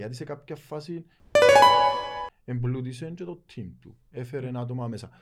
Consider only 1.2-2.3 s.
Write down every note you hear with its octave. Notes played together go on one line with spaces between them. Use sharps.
D5
B4
C#5
G#5
B5